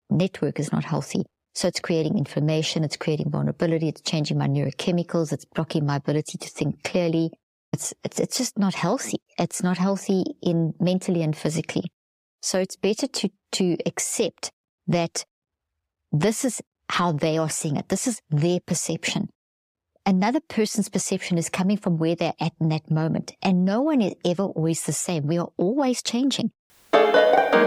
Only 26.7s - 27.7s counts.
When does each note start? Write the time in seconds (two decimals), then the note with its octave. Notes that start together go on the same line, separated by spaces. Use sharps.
26.93 A3 G#4 A4 D5 F5
27.14 B4 D#5 F5
27.33 F#5 G5
27.52 F#3 G#3 A#3 D#4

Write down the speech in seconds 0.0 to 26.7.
network is not healthy. So it's creating inflammation. It's creating vulnerability. It's changing my neurochemicals. It's blocking my ability to think clearly. It's, it's, it's just not healthy. It's not healthy in mentally and physically. So it's better to, to accept that this is how they are seeing it. This is their perception. Another person's perception is coming from where they're at in that moment. And no one is ever always the same. We are always changing.